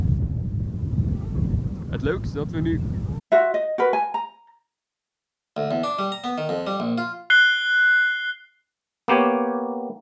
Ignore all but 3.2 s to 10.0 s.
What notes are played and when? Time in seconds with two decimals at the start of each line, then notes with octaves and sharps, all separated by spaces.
3.32 F4 F#4 E5
3.54 D#5
3.78 F#4 A#4 B4
3.93 G#5
4.14 A#5
5.57 D2
5.71 E2
5.84 D4
5.99 G3
6.12 A#5
6.24 B3
6.38 D#3
6.49 F2
6.67 G3
6.80 A#1
6.98 F4
7.30 F#6 C7 G7
9.08 A#3 B3 G4 C#5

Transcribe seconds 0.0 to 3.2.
Het leukste is dat we nu